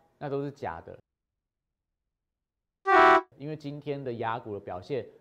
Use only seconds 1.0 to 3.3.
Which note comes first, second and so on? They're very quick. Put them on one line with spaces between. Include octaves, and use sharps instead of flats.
G4 F#4 E4